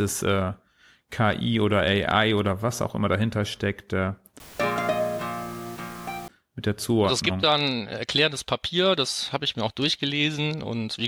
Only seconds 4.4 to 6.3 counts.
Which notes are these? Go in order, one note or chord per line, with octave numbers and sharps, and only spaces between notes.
A#2 F3 G#3 D5
F5
D#5
A#2 F3
A#2 F3
G5